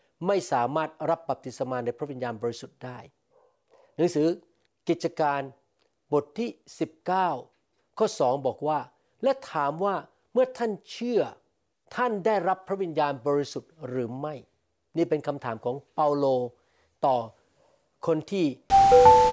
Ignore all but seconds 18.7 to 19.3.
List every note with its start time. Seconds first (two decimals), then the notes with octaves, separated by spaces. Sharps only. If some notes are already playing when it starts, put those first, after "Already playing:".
Already playing: G5
18.92 B4
19.05 A5